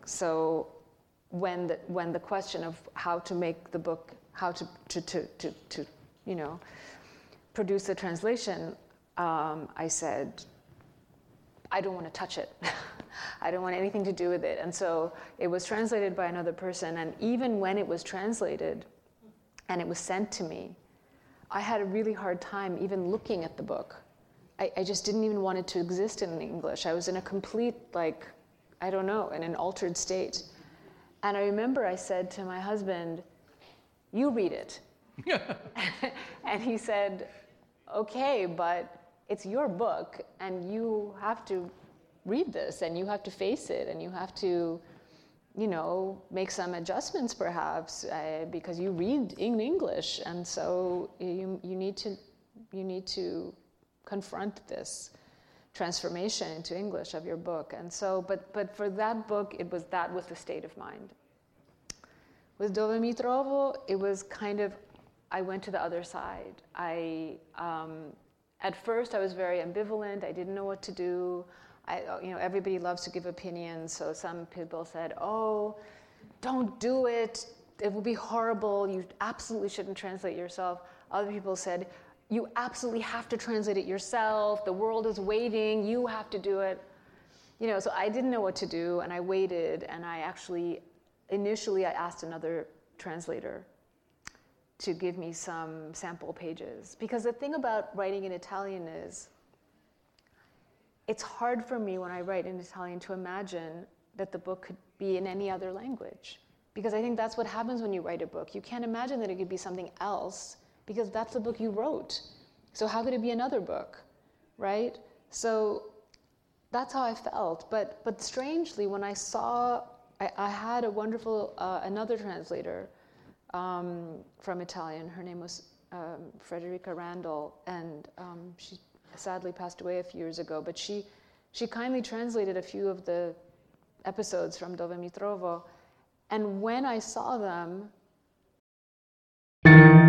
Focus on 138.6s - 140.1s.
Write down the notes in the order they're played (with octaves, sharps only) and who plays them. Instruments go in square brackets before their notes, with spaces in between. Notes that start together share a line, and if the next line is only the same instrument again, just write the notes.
[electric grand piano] D#3 A6 C#7 [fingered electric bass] E3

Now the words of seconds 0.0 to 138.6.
So when the, when the question of how to make the book, how to, to, to, to, to you know, produce a translation, um, I said, I don't want to touch it. I don't want anything to do with it. And so it was translated by another person. And even when it was translated and it was sent to me, I had a really hard time even looking at the book. I, I just didn't even want it to exist in English. I was in a complete, like, I don't know, in an altered state. And I remember I said to my husband, You read it. and he said, Okay, but it's your book and you have to read this and you have to face it and you have to you know make some adjustments perhaps uh, because you read in english and so you, you need to you need to confront this transformation into english of your book and so but but for that book it was that was the state of mind with dove mi trovo it was kind of i went to the other side i um, at first, I was very ambivalent. I didn't know what to do. I, you know, everybody loves to give opinions. So some people said, "Oh, don't do it. It will be horrible. You absolutely shouldn't translate yourself." Other people said, "You absolutely have to translate it yourself. The world is waiting. You have to do it." You know, so I didn't know what to do, and I waited. And I actually, initially, I asked another translator to give me some sample pages. Because the thing about writing in Italian is, it's hard for me when I write in Italian to imagine that the book could be in any other language. Because I think that's what happens when you write a book. You can't imagine that it could be something else because that's the book you wrote. So, how could it be another book, right? So, that's how I felt. But, but strangely, when I saw, I, I had a wonderful, uh, another translator um, from Italian. Her name was um, Frederika Randall, and um, she sadly passed away a few years ago. But she, she kindly translated a few of the episodes from Dove mi trovo. And when I saw them,